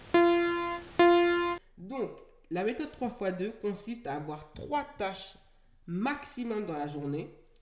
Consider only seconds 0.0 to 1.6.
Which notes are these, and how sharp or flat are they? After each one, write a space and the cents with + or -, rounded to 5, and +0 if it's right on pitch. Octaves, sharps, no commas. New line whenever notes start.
F4 -30
F4 -15